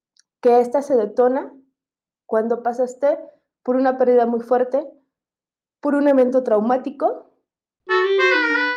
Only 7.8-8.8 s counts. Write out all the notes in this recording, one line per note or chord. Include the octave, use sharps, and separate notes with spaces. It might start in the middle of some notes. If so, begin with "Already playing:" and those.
F#4 A4
G4
F#4 C5
D#4 B4
A#4
D4
B4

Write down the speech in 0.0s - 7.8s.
que esta se detona cuando pasaste por una pérdida muy fuerte, por un evento traumático,